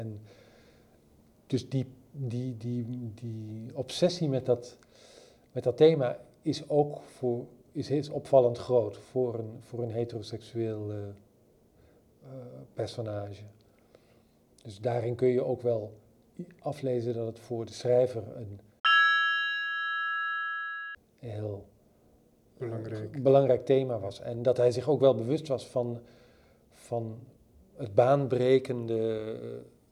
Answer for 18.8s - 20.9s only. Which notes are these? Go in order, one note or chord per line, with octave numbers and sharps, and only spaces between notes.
E6 G#6 F7